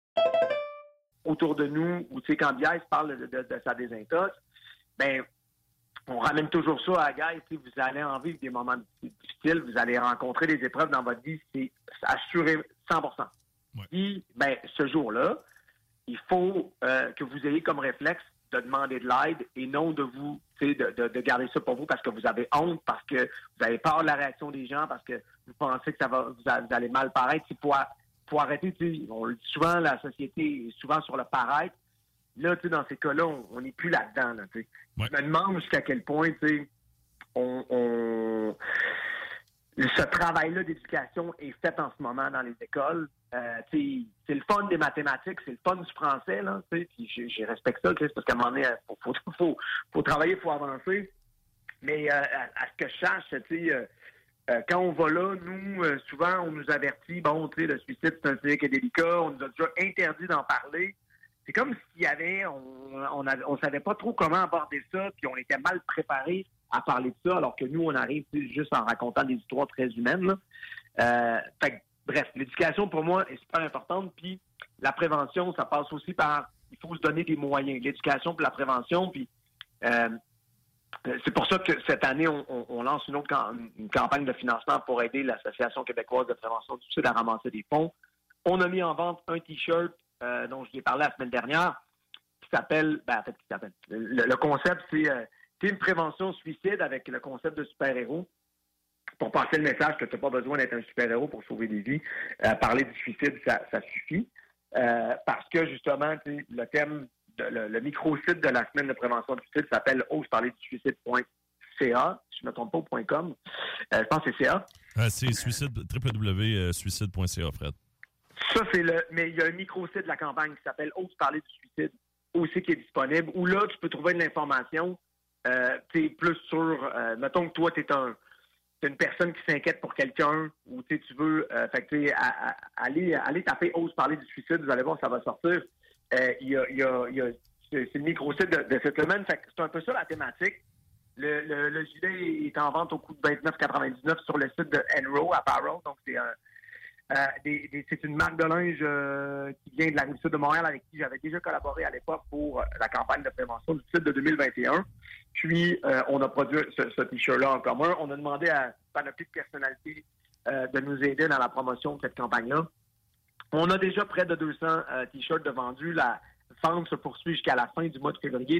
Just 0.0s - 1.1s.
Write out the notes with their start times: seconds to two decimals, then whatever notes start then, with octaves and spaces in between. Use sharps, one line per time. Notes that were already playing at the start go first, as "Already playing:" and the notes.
0.17 E5
0.26 C5
0.34 E5
0.42 C5
0.50 D5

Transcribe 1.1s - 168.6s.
autour de nous, ou tu sais, quand Bias parle de, de, de sa désintox, ben on ramène toujours ça à Guy, tu sais, vous allez en vivre des moments difficiles, vous allez rencontrer des épreuves dans votre vie, c'est assuré 100 Puis, ben, ce jour-là, il faut euh, que vous ayez comme réflexe de demander de l'aide et non de vous, tu sais, de, de, de garder ça pour vous parce que vous avez honte, parce que vous avez peur de la réaction des gens, parce que vous pensez que ça va, vous, a- vous allez mal paraître. Il faut, arrêter, tu sais, on le dit souvent, la société est souvent sur le paraître. Là, tu sais, dans ces cas-là, on n'est plus là-dedans, là, tu sais. Je me demande jusqu'à quel point, tu sais, on, on- ce travail-là d'éducation est fait en ce moment dans les écoles. Euh, c'est le fun des mathématiques, c'est le fun du français, là, tu sais, je respecte ça, parce qu'à un moment donné, faut, faut, faut, travailler, faut avancer. Mais euh, à, ce que je sache, tu sais, euh, euh, quand on va là, nous, euh, souvent, on nous avertit, bon, tu sais, le suicide, c'est un sujet qui est délicat, on nous a déjà interdit d'en parler. C'est comme s'il y avait, on, on, on savait pas trop comment aborder ça, puis on était mal préparé à parler de ça, alors que nous, on arrive juste en racontant des histoires très humaines. Là. Euh, fait bref, l'éducation pour moi est super importante, puis la prévention, ça passe aussi par, il faut se donner des moyens, l'éducation pour la prévention, puis euh, euh, c'est pour ça que cette année, on, lance une autre une campagne de financement pour aider l'Association québécoise de prévention du suicide à ramasser des fonds. On a mis en vente un T-shirt euh, dont je l'ai parlé la semaine dernière, qui s'appelle, ben, en fait, qui s'appelle. Le, concept, c'est c'est une prévention suicide avec le concept de super-héros. Pour passer le message que tu n'as pas besoin d'être un super-héros pour sauver des vies. Euh, parler du suicide, ça, ça suffit. Euh, parce que justement, le thème, de, le, le micro-site de la semaine de prévention du suicide s'appelle ose parler du suicide.ca, si je ne me trompe pas, .com. Euh, je pense que c'est CA. Ah, c'est suicide, www.suicide.ca, Fred. Ça, c'est le. Mais il y a un micro-site de la campagne qui s'appelle Ose parler du suicide aussi qui est disponible, où là, tu peux trouver de l'information, euh, plus sur. Euh, mettons que toi, tu es un. T'es une personne qui s'inquiète pour quelqu'un ou tu veux euh, fait que, aller, aller taper Ose parler du suicide, vous allez voir, ça va sortir. Euh, y a, y a, y a c'est le micro-site de, de cette semaine. Fait que c'est un peu ça la thématique. Le, le, le gilet est en vente au coût de 29,99 sur le site de Enro Apparel. Donc, c'est un, des- des- c'est une marque de linge euh, qui vient de la rive sud de Montréal avec qui j'avais déjà collaboré à l'époque pour euh, la campagne de prévention du site de 2021. Puis, euh, on a produit ce, t-shirt-là en commun. On a demandé à Panoplie de personnalités euh, de nous aider dans la promotion de cette campagne-là. On a déjà près de 200 euh, t-shirts de vendus. La vente se poursuit jusqu'à la fin du mois de février.